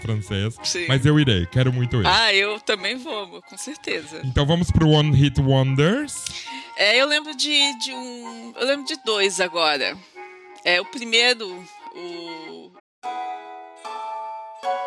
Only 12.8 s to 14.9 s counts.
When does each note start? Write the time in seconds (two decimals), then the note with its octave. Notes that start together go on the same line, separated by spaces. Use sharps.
13.03 E4 G#4 B4 F#5
13.85 A4 E5 A5 D6
14.63 C#5 F#5 B5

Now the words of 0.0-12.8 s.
francês. Sim. Mas eu irei, quero muito ir. Ah, eu também vou, com certeza. Então vamos pro One Hit Wonders. É, eu lembro de, de um. Eu lembro de dois agora. É, o primeiro. O,